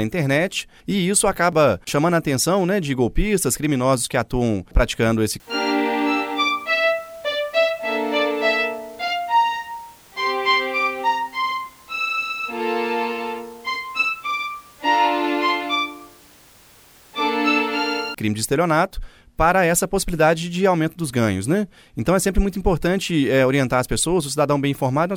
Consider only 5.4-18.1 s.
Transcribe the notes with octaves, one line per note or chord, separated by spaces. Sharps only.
A#3 D4 G4 F6
E6
D6
E5
D5
E5
A#3 D4 A4 E5
D5
E5
F5
A#5
C4 G4 C6
C6
D6
A#5
C6
E6
A#3 F4 A4
C6
E6
D6
D4 F4 A4 A#5
C6
D6
A#3 D4 A4 D6
E6
F6